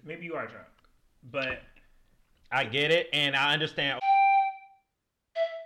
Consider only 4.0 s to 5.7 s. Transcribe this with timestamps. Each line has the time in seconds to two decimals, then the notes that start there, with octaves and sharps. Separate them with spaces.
4.01 G5
5.36 E5